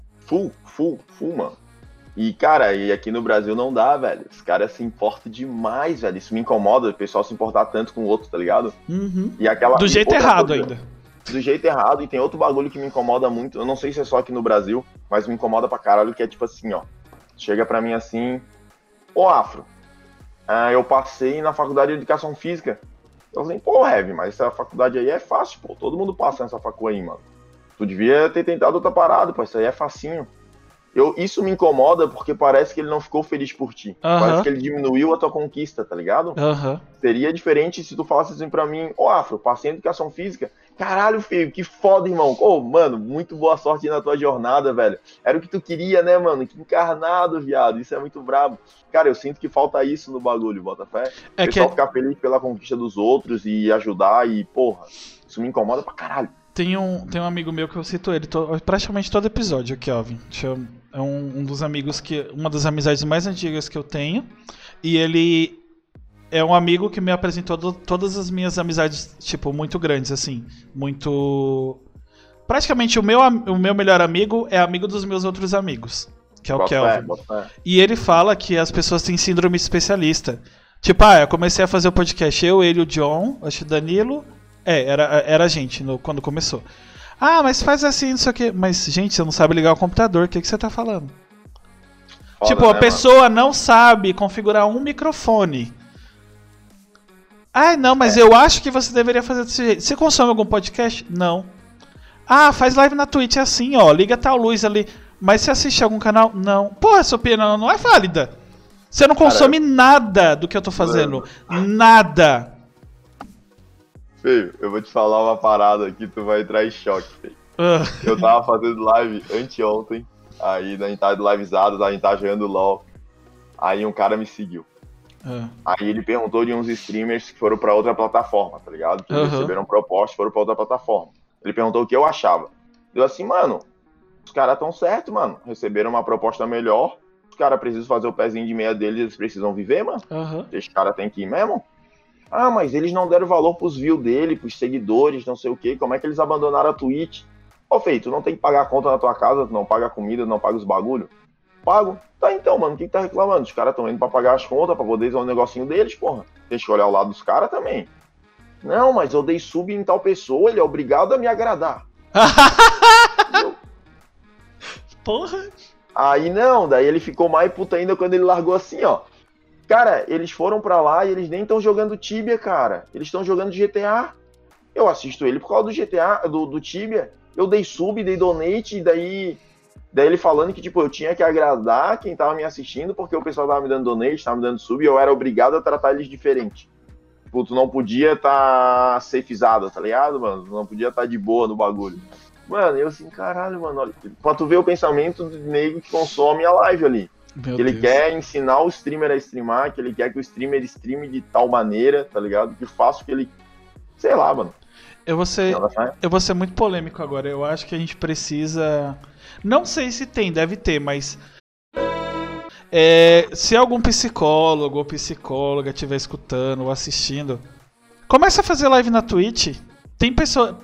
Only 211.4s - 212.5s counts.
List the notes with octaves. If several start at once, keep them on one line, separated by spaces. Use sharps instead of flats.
F1 C#4 E4 A4 B4 C#5 B5